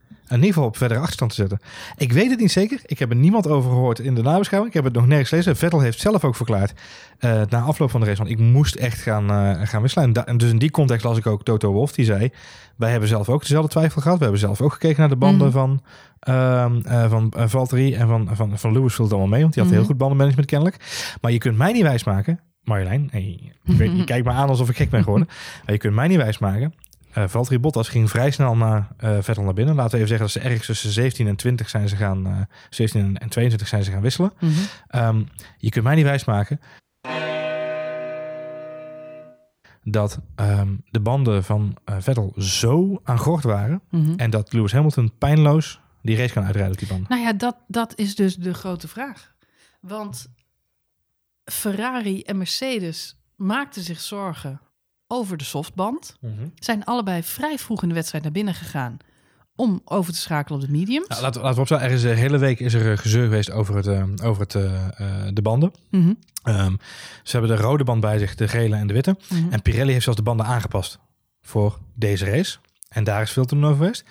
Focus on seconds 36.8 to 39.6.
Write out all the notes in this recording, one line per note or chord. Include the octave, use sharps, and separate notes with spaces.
B2 D#3